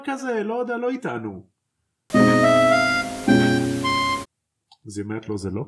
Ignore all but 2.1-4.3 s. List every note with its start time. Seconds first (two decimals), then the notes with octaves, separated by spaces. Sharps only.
2.14 B2 G#3 C4 D#4 D#5
2.43 E5
2.71 F5
3.28 B2 G#3 C#4 F4 G5
3.84 C6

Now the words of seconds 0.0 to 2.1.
כזה לא יודע לא איתנו.